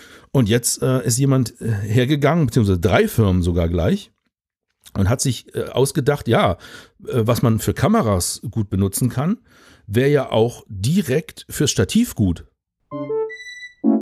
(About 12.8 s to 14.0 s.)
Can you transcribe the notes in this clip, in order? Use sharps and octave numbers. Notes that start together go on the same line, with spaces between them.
C#3 D4 C6
A4
B6
A3 A#3 C#4 E4 F#4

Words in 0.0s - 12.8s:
Und jetzt äh, ist jemand äh, hergegangen, beziehungsweise drei Firmen sogar gleich, und hat sich äh, ausgedacht, ja, äh, was man für Kameras gut benutzen kann, wäre ja auch direkt fürs Stativ gut.